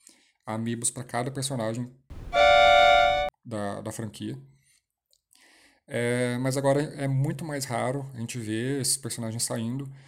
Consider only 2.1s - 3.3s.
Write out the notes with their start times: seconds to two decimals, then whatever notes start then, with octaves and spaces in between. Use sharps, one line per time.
2.34 D5 F5 F#5